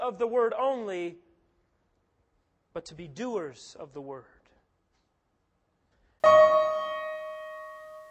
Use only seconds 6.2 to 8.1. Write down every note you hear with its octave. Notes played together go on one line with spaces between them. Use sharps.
D#5 C#6